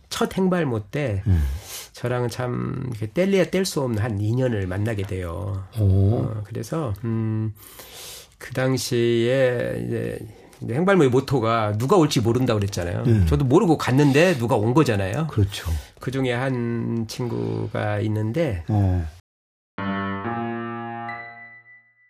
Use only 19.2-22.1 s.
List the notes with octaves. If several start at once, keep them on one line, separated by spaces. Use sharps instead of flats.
G2
A#2
B6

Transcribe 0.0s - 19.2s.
첫 행발모 때 음. 저랑은 참 뗄래야 뗄 수 없는 한 2년을 만나게 돼요. 어, 그래서 음그 당시에 이제 행발모의 모토가 누가 올지 모른다 그랬잖아요. 네. 저도 모르고 갔는데 누가 온 거잖아요. 그렇죠. 그 중에 한 친구가 있는데 어.